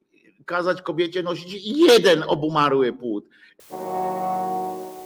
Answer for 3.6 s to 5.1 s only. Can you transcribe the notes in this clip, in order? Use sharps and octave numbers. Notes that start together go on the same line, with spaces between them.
D#2 A2 F#3 F#4